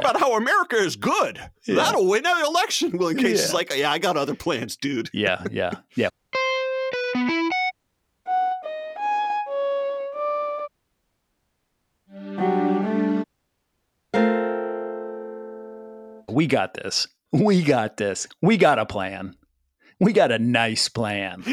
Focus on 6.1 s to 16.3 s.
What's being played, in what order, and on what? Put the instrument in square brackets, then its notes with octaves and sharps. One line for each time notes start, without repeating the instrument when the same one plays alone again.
[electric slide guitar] C5
B4
B3
E4
F#5
[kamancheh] F#5
D#5
G#5
C#5
D5
[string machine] G3 D4
[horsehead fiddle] F#3 G4
A3
[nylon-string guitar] A3 C4 F4 A#4 F5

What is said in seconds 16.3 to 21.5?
We got this. We got this. We got a plan. We got a nice plan.